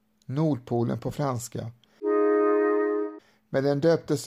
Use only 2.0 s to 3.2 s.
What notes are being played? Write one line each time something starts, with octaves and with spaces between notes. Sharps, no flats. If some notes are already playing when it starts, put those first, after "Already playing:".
D#4 F4 G#4